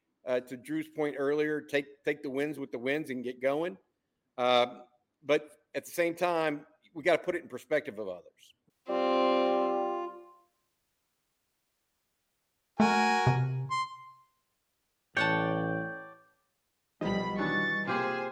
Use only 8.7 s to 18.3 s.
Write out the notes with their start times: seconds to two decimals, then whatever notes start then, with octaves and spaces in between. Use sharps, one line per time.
8.89 G3 C4 F4
12.80 A3 F#4 A#4 G#5
13.27 C3
13.71 C6
15.17 A1 C#5 D5 F#5 G5 A5
17.01 B1 B2 F3 G3 D#5 B5
17.39 D#3 E3 F#3 D4 C#6 A6
17.87 C3 A#3 F4 G4 G#4 C5 G#5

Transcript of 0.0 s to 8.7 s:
uh, to Drew's point earlier, take take the wins with the wins and get going. Uh, but at the same time, we got to put it in perspective of others.